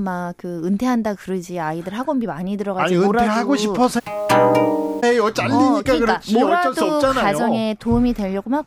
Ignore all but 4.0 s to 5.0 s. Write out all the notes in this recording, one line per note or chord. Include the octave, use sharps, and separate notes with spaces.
G#3
B2 G3 G#3 B3 D4 D#4
A#4